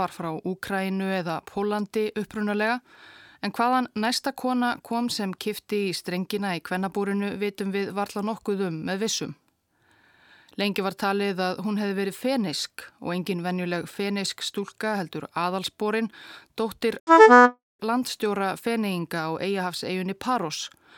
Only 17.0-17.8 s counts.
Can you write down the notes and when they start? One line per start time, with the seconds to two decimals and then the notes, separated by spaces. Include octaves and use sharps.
17.09 E4
17.19 A4
17.29 B3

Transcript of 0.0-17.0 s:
var frá Úkrænu eða Pólandi upprunalega en hvaðan næsta kona kom sem kifti í strengina í kvennabúrinu vitum við varla nokkuð um með vissum. Lengi var talið að hún hefði verið fenisk og engin venjuleg fenisk stúlka heldur aðalsporin dóttir